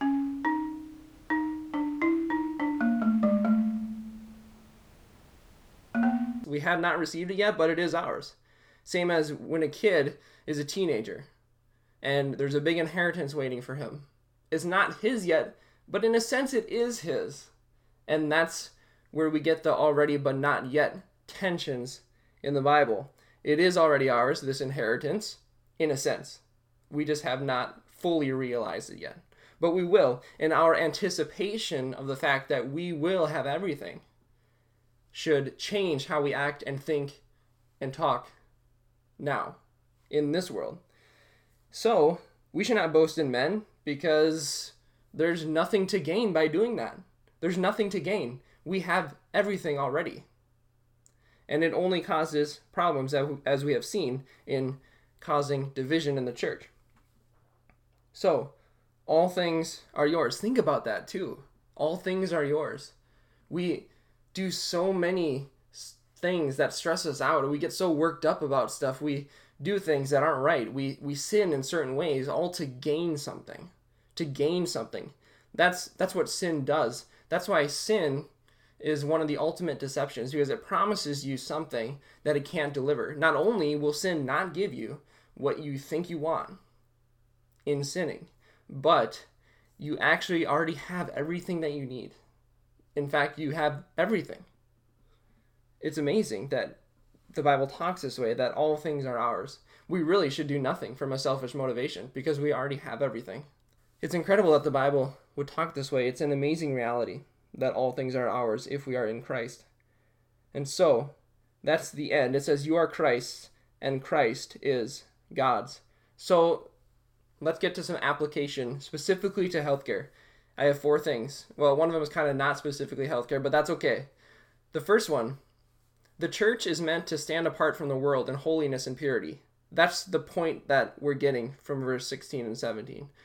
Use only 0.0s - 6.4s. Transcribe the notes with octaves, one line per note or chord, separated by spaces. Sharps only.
C#4
D#4
D#4
D4
E4
D#4
D4
A#3
A3
G#3
A3
A#3
B3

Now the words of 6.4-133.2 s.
We have not received it yet, but it is ours. Same as when a kid is a teenager and there's a big inheritance waiting for him. It's not his yet, but in a sense it is his. And that's where we get the already but not yet tensions in the Bible. It is already ours, this inheritance, in a sense. We just have not fully realized it yet. But we will, in our anticipation of the fact that we will have everything, should change how we act and think and talk now in this world. So, we should not boast in men because there's nothing to gain by doing that. There's nothing to gain. We have everything already. And it only causes problems, as we have seen, in causing division in the church. So, all things are yours. Think about that too. All things are yours. We do so many things that stress us out. We get so worked up about stuff. We do things that aren't right. We we sin in certain ways all to gain something. To gain something. That's that's what sin does. That's why sin is one of the ultimate deceptions because it promises you something that it can't deliver. Not only will sin not give you what you think you want, in sinning, but you actually already have everything that you need. In fact, you have everything. It's amazing that the Bible talks this way that all things are ours. We really should do nothing from a selfish motivation because we already have everything. It's incredible that the Bible would talk this way. It's an amazing reality that all things are ours if we are in Christ. And so, that's the end. It says, You are Christ, and Christ is God's. So, let's get to some application specifically to healthcare. I have four things. Well, one of them is kind of not specifically healthcare, but that's okay. The first one the church is meant to stand apart from the world in holiness and purity. That's the point that we're getting from verse 16 and 17.